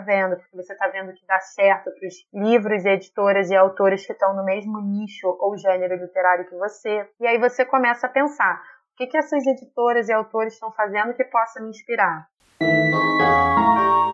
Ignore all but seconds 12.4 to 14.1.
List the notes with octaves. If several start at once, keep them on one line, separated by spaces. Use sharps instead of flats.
D#3 E3 A3 E5 B6
C4 D#4 G#4 C#6
E2 C#4 G#4 F5 F#5 G#6
A2 F5 A#5
G4 D5 G5 C#6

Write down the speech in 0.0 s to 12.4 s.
vendo, porque você está vendo que dá certo para os livros, editoras e autores que estão no mesmo nicho ou gênero literário que você. E aí você começa a pensar: o que, que essas editoras e autores estão fazendo que possa me inspirar?